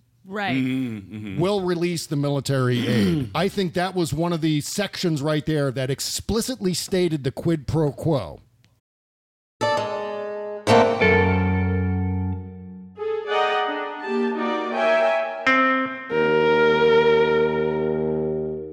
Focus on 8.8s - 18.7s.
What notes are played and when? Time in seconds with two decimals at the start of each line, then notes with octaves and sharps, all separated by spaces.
9.61 A4 D5
9.77 G#3
10.67 G#2 D3 A3 A#3 C4
11.01 F#2 A4 A#4
12.97 G#4 A4
13.27 G#4 D5 D#5 F#5 G5 A#5
13.67 D4
14.02 A#3 G4 A5
14.35 A#3 D#4 F#4 D5
14.73 A#4 C#5 E5 G5 G#5
15.47 C4
16.11 D#2 A#4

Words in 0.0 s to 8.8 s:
Right. Mm-hmm. We'll release the military aid. I think that was one of the sections right there that explicitly stated the quid pro quo.